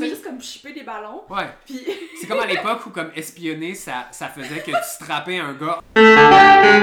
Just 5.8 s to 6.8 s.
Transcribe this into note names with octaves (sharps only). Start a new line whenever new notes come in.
A3
D3
G4
G#3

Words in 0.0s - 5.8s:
fais juste comme chipper des ballons. Ouais. Puis, C'est comme à l'époque où, comme, espionner, ça, ça faisait que tu strappais un gars